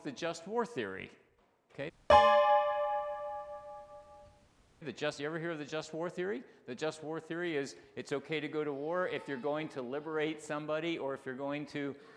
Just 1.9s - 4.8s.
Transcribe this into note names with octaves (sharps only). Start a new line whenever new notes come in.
D5 G#5 C6